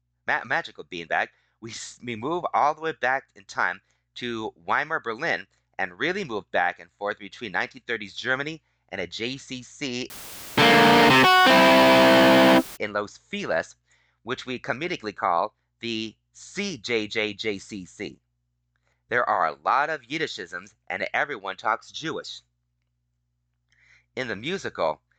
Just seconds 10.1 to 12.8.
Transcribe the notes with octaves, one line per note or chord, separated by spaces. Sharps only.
D3 A#3
C3
F#4
C4 E4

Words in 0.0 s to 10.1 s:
ma- magical beanbag, we, we move all the way back in time to Weimar, Berlin, and really move back and forth between 1930s Germany and a JCC